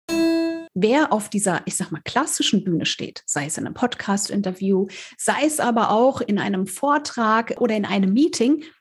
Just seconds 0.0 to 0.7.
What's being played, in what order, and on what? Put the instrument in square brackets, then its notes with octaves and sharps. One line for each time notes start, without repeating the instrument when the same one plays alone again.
[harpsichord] E4